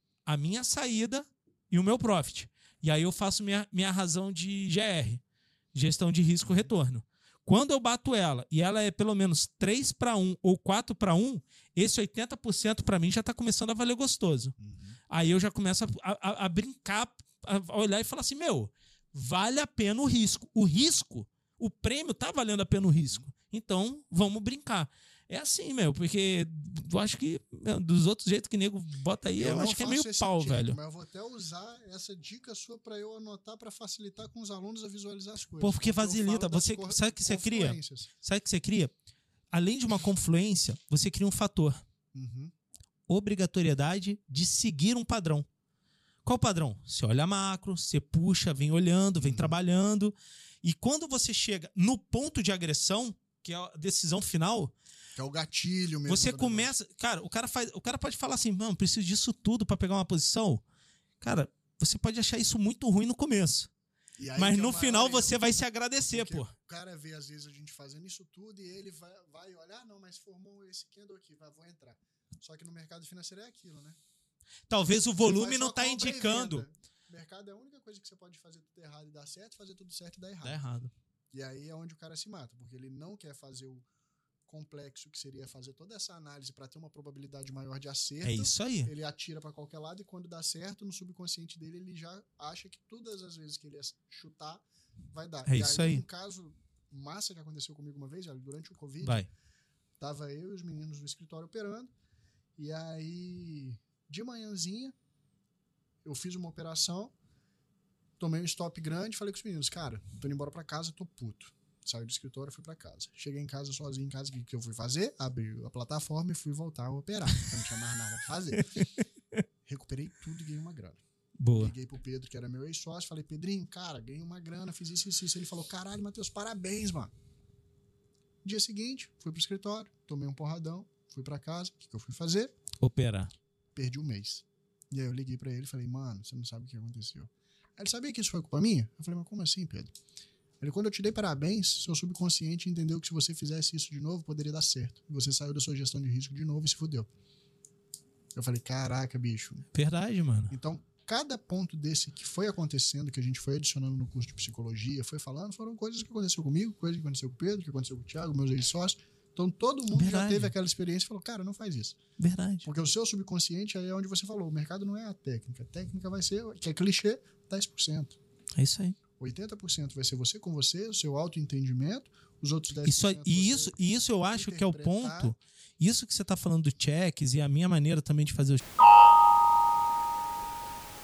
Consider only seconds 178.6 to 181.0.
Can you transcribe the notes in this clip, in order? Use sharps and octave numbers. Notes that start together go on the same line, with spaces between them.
G#5 A#5 B5 D#6